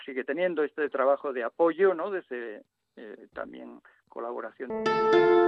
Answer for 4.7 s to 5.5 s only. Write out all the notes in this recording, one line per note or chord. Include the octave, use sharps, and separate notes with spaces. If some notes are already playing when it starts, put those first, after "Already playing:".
Already playing: A3
A4
F4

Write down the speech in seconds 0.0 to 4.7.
sigue teniendo este trabajo de apoyo, ¿no? Desde eh, también colaboración